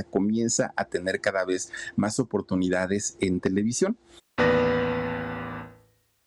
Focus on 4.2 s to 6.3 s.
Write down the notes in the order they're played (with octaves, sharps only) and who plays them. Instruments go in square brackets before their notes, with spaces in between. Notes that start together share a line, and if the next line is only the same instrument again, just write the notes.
[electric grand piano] A1 D#2 B3 B4 D5 A#6